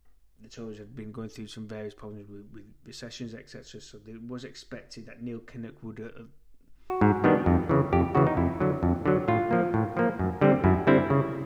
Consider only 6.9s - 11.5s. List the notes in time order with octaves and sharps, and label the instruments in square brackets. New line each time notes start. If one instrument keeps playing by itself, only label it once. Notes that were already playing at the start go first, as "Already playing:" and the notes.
Already playing: [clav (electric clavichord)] F#4
G#2
D#3 G3 B3 D4
F2
C#3 E3
F2 G4
C#3 E3 F#4
D#4
F2 E4
D3 F#3
F2
D3 F#3
A2 F4
F3 A#3
A2
F3 A#3
F#2
D3 G3 C4
F#2 E4
D3 G3 C4 E4
C#3